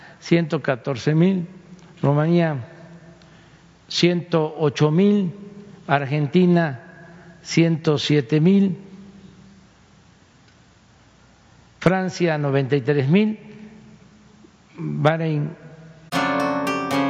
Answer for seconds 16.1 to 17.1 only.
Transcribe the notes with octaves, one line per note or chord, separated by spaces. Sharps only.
F2 C#3 F#3 A3 D4 F4
F#4
G4
C#3 F3 C#4